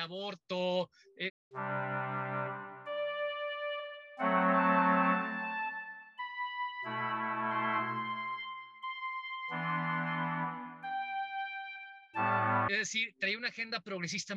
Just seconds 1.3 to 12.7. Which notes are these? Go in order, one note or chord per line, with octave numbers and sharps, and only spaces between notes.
C3 G3 D4
D5
F#3 A3 C4 F#5
A5
B5
B2 A3 E4
C6
C6
E3 B3 D4
G5
A2 G3 B3 A5